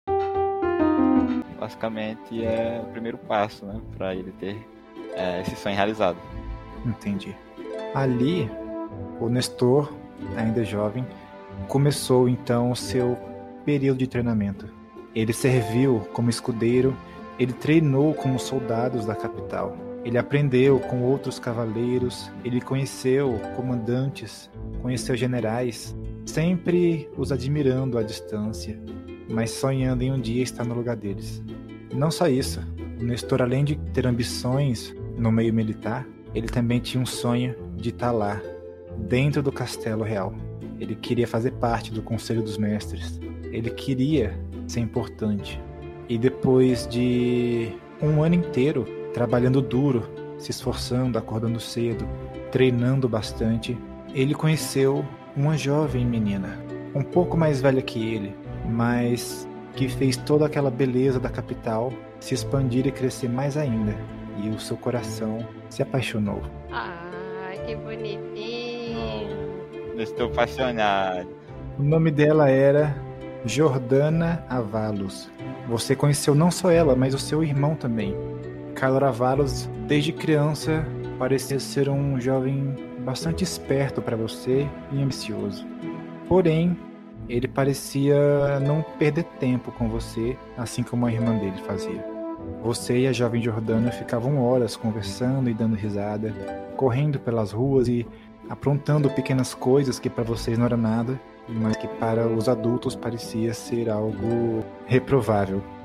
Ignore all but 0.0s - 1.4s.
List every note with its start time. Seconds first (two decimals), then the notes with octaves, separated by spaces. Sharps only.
0.07 G4
0.35 G4
0.62 F4
0.79 D#4
0.98 C4
1.16 B3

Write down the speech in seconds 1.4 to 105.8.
basicamente, é o primeiro passo, né, para ele ter é, esse sonho realizado. Entendi. Ali, o Nestor, ainda jovem, começou então o seu período de treinamento. Ele serviu como escudeiro, ele treinou com os soldados da capital. Ele aprendeu com outros cavaleiros, ele conheceu comandantes, conheceu generais, sempre os admirando à distância, mas sonhando em um dia estar no lugar deles. Não só isso, Nestor, além de ter ambições no meio militar, ele também tinha um sonho de estar lá, dentro do castelo real. Ele queria fazer parte do Conselho dos Mestres. Ele queria ser importante. E depois de um ano inteiro trabalhando duro, se esforçando, acordando cedo, treinando bastante, ele conheceu uma jovem menina, um pouco mais velha que ele, mas que fez toda aquela beleza da capital se expandir e crescer mais ainda. E o seu coração se apaixonou. Ai, que bonitinho. Estou apaixonado. O nome dela era Jordana Avalos. Você conheceu não só ela, mas o seu irmão também. Carlos Avalos, desde criança, parecia ser um jovem bastante esperto para você e ambicioso. Porém, ele parecia não perder tempo com você, assim como a irmã dele fazia. Você e a jovem Jordana ficavam horas conversando e dando risada, correndo pelas ruas e aprontando pequenas coisas que para vocês não era nada, mas que para os adultos parecia ser algo reprovável.